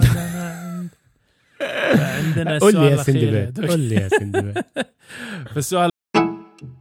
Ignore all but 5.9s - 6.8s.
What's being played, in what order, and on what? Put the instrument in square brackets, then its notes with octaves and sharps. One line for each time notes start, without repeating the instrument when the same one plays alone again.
[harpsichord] G#3 A3 E4 G#4 E5 F#5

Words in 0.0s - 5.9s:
زال عند عندنا قول لي السؤال يا سندباد قول لي يا سندباد. فالسؤال